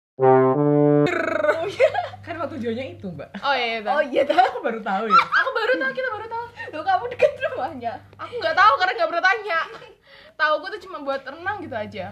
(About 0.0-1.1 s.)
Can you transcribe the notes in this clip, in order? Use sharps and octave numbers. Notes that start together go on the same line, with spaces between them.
C3
D3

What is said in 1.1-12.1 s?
Oh iya. Kan waktu tujuannya itu, Mbak. oh iya itu oh iya tuh Aku baru tahu ya. aku baru tahu kita baru tahu. Tuh kamu deket rumahnya? Aku nggak tahu karena nggak pernah tanya tahu gue tuh cuma buat renang gitu aja.